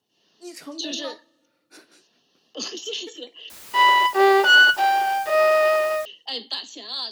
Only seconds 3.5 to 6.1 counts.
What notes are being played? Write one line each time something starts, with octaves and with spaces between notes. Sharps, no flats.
B5
G4
F#6
G5
D#5